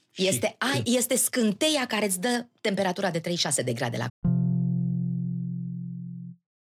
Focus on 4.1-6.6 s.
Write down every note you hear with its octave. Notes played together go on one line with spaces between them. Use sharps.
C3 F3